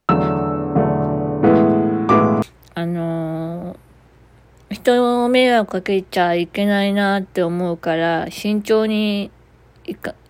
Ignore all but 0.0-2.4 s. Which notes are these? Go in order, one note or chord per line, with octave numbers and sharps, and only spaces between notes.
E2 D3 F#3 A3 E6
E2 D3 F#3 A3
A2 E3 G#3 B3 E4
A2 E3 G#3 B3 E4 D6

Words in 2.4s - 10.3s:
あのー人を迷惑かけちゃいけないなって思うから、慎重にいか、